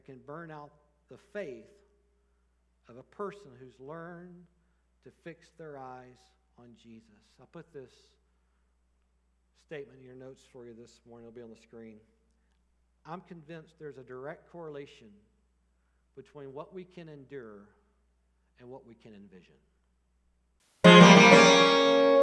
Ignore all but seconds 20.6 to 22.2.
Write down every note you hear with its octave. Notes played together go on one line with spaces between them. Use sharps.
F3 G#3
G3 A#3
G3 A#3
A#3 C#4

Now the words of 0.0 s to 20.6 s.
can burn out the faith of a person who's learned to fix their eyes on Jesus. I'll put this statement in your notes for you this morning. It'll be on the screen. I'm convinced there's a direct correlation between what we can endure and what we can envision.